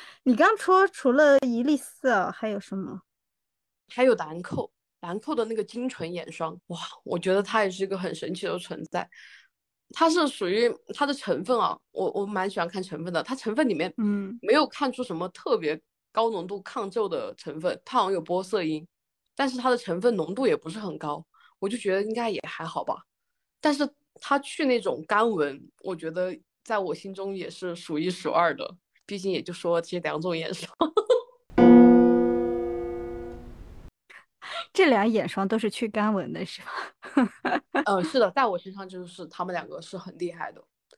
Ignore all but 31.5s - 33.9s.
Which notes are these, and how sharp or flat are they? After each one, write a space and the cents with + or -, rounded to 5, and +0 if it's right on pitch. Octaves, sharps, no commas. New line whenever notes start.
F3 +0 B3 -35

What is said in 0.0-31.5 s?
你刚说除了一粒色还有什么？还有兰蔻，兰蔻的那个精纯眼霜，哇，我觉得它也是一个很神奇的存在。它是属于它的成分啊，我我蛮喜欢看成分的。它成分里面，嗯，没有看出什么特别高浓度抗皱的成分，它好像有玻色因，但是它的成分浓度也不是很高，我就觉得应该也还好吧。但是它去那种干纹，我觉得在我心中也是数一数二的。毕竟也就说这两种眼霜，